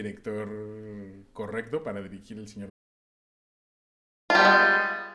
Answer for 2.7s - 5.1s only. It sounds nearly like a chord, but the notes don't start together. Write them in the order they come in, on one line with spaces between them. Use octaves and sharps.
F4 G3 B3 G#3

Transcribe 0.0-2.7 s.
director correcto para dirigir El Señor